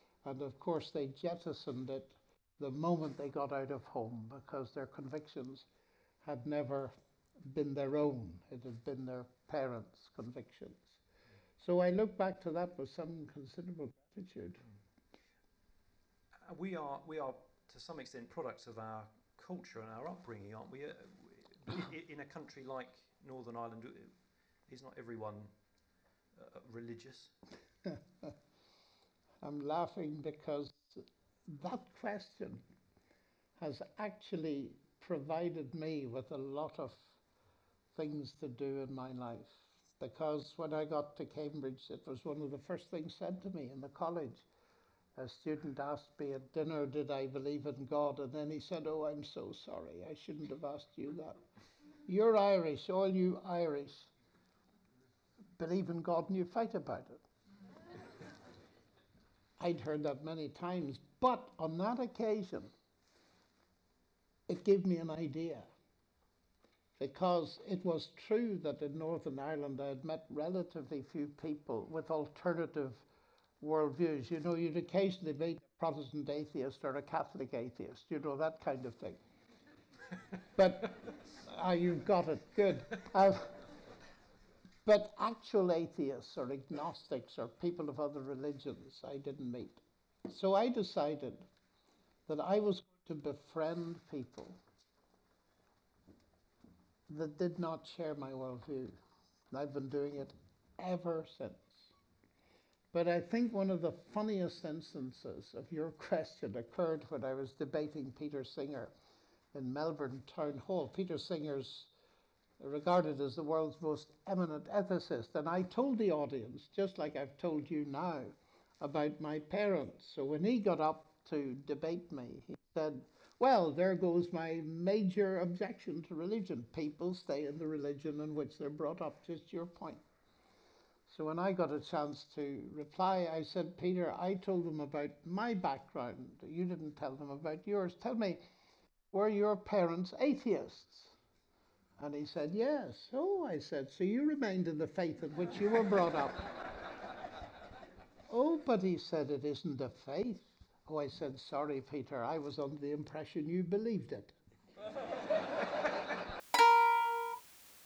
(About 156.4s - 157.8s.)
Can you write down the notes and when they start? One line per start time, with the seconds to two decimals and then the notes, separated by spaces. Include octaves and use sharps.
156.54 A#4 B5